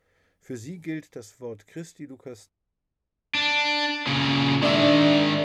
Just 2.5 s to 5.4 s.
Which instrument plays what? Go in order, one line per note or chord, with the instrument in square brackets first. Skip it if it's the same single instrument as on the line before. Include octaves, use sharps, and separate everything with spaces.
[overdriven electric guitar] D4
A#2 C#3
[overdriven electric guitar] D#3 G#3 [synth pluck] D4 D5 E5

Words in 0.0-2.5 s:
Für sie gilt das Wort Christi, Lukas